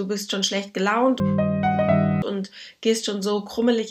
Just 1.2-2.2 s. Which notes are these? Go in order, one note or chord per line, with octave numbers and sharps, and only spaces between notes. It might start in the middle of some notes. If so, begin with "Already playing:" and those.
Already playing: G2 D#3 G3 C5
D#5
F#5
D#5
G2 D#3 G3 E5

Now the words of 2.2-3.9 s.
und gehst schon so krummelig